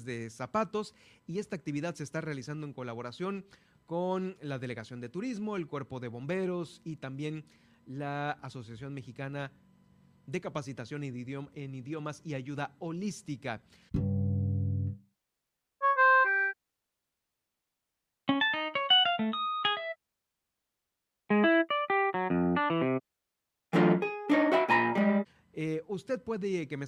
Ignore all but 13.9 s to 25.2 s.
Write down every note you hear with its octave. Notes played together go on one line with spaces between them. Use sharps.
G2 C#3
C#5
C5
G4
C#4
A5
D#4
C#5
F#5
F5
A3
D#6
G#4
E5
G#3
E4
D5
G4
F#3
F2
D4
E3
C3
E3 F#3 A3 D4 F4
G#4
D4 D#4 C#5
F#4 E5 F#5 B5
A#2 G#5 A#5 B5
G3 G#3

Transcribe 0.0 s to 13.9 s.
de zapatos y esta actividad se está realizando en colaboración con la Delegación de Turismo, el Cuerpo de Bomberos y también la Asociación Mexicana de Capacitación en, Idiomas y Ayuda Holística.